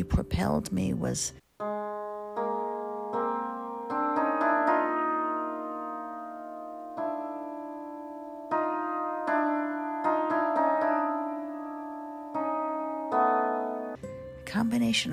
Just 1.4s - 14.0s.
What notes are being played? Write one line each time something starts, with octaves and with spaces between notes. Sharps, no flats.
G#3
G#3 A#3
A#3 C4
C4 D4
C#4 D#4
D4 E4
D#4 F4
D4 E4
D#4 F4
D4 E4
D#4 F4
D4 E4
C#4 D#4
D4 E4
C#4 D#4
A3 B3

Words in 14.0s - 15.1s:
a combination